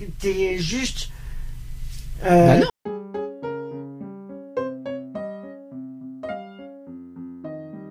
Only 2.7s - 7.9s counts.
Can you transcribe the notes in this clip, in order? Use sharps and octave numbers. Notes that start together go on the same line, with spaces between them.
G3 G#4
C#4 G#4
C#3 A#4
C#3
G3
C#4
C3 C5
C3 C#5
G3 D#5
C#4
C3
C3
D#5
G3 F5
C#4
F2
F2
D#3 D#5
G3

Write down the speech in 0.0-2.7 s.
t'es juste. Bah Euh, non.